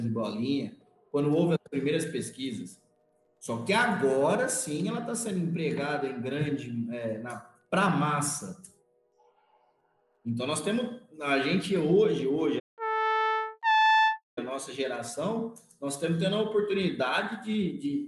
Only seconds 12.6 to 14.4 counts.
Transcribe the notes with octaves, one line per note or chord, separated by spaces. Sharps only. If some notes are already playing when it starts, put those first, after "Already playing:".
A4
A5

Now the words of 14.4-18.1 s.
a nossa geração, nós estamos tendo a oportunidade de, de,